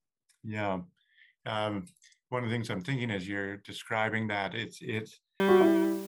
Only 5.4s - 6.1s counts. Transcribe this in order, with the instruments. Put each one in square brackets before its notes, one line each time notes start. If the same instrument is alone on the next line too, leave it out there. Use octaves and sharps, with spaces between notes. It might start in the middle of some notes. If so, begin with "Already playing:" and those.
Already playing: [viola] G3
[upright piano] F#4
E4